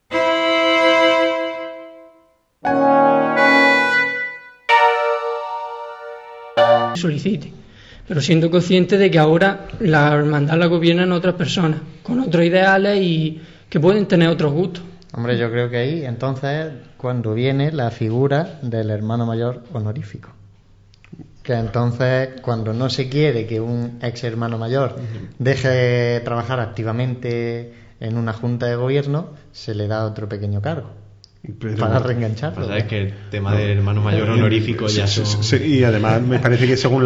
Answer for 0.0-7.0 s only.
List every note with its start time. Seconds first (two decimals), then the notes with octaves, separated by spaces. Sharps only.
0.11 E4 C5
2.65 A#2 D#3 C#4 F#5 G#5
3.37 B4
4.69 A#4 D5 F#5 A5 A#5 E6
6.57 A#2 D5 F#5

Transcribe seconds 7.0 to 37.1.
solicite, pero siendo consciente de que ahora la hermandad la gobiernan otras personas, con otros ideales y que pueden tener otros gustos. Hombre, yo creo que ahí entonces cuando viene la figura del hermano mayor honorífico. Que entonces, cuando no se quiere que un ex hermano mayor deje de trabajar activamente en una junta de gobierno, se le da otro pequeño cargo. para reengancharlo. es que el tema del hermano mayor honorífico ya son... y además me parece que según